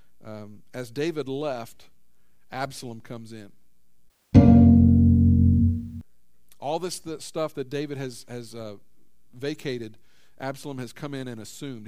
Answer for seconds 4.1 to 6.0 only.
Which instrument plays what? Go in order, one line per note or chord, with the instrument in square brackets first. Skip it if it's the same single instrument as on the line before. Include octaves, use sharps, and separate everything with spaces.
[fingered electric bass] F1 F#2 A#3